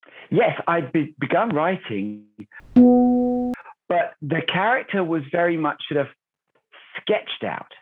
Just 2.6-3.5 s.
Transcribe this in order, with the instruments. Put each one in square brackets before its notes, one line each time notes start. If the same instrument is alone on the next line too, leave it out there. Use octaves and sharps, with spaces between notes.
[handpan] B3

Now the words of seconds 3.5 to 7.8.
but the character was very much sort of sketched out.